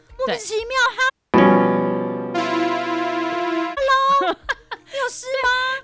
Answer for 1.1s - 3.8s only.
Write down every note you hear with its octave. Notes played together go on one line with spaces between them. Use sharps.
B2 F3 G3 C#4
E4 F4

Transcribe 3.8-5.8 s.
，Hello，有事吗？